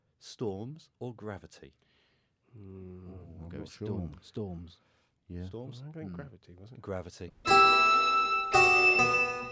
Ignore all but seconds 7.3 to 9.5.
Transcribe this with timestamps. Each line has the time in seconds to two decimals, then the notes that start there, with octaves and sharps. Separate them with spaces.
7.47 E4 G4 E6
8.54 F#4 G4 D#5 E7
8.99 B3